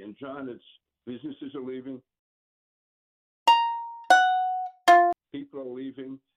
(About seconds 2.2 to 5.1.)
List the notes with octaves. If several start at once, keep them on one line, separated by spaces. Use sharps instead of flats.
A#5
F#5
F4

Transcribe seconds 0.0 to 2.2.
And, John, it's businesses are leaving,